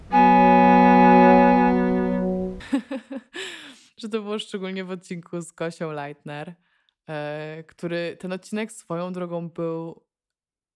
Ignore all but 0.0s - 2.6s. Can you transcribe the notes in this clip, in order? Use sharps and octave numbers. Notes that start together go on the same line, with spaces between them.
F#3 B3 G#5